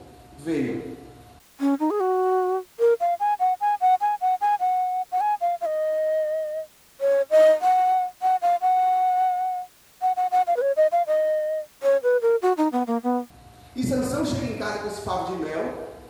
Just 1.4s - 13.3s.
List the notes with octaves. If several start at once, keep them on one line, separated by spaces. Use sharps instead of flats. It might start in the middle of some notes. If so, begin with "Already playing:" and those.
C#4
D#4
G#4
F#4
A#4
F5
G#5
F#5
G#5
F#5
G#5
F#5
G#5
F#5
F#5
G#5
F5
F5
D#5
C#5
D#5
F#5
F#5
F5
F#5
F#5
F#5
F#5
F5
B4
C#5
D#5
F5
D#5
C#5
B4
A#4
F#4
D#4
B3
A#3
B3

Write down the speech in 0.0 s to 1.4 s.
veio.